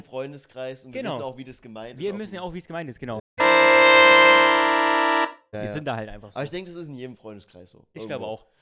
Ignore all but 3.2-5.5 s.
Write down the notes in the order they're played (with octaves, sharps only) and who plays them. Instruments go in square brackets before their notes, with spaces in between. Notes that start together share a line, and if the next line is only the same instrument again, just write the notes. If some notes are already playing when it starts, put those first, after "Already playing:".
[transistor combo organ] D4 E4 A#4 [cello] C5